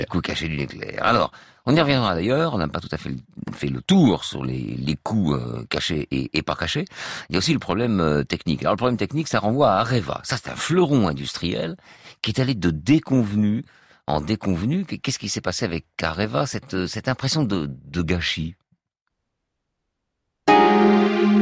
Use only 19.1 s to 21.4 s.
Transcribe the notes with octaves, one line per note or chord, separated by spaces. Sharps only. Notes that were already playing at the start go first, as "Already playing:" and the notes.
F#3 G#3 D#4 F4 G4 G#4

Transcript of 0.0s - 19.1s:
Les coûts cachés du nucléaire. Alors, on y reviendra d'ailleurs. On n'a pas tout à fait fait le tour sur les, les coûts euh, cachés et, et pas cachés. Il y a aussi le problème euh, technique. Alors, le problème technique, ça renvoie à Areva. Ça, c'est un fleuron industriel qui est allé de déconvenu en déconvenu. Qu'est-ce qui s'est passé avec Areva Cette, euh, cette impression de, de gâchis?